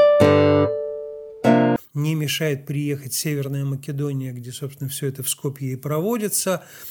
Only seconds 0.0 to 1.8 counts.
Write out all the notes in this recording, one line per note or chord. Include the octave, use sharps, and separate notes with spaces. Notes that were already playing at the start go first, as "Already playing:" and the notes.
Already playing: D5
G2 D3 G3
C3 F3 A#3 D4 E5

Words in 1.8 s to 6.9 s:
не мешает приехать Северная Македония, где, собственно, все это в Скопье и проводится.